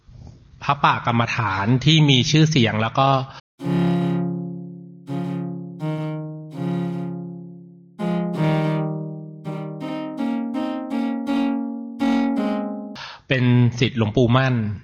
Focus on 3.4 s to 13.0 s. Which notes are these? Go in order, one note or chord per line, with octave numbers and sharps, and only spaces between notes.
C#3 F3
C#3 F3
D#3
C#3 F3
F3 G#3
D#3 G3
D#3 G3
C4 D#4
A#3 C#4
C4 D#4
A#3 C#4
A#3 C#4
A#3 C#4
G#3 C4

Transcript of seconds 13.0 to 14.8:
เป็นศิษย์หลวงปู่มั่น。